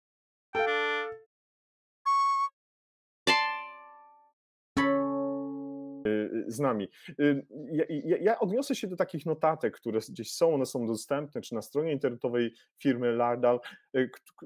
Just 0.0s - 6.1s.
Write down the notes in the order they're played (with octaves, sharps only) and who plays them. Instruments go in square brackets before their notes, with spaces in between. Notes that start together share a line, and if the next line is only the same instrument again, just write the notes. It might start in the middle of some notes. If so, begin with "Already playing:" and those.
[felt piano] A4 F5 [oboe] G5
[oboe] D4
[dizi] C#6
[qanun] D5 A5 C6
[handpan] C#4 [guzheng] A4 C#5 B5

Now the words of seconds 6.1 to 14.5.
z nami. Y, ja, ja, odniosę się do takich notatek, które gdzieś są, one są dostępne, czy na stronie internetowej firmy Lardal, y,